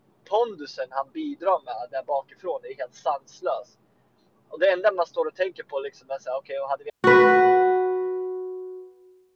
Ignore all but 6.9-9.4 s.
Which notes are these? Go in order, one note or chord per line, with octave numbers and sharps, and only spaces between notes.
F#4 B4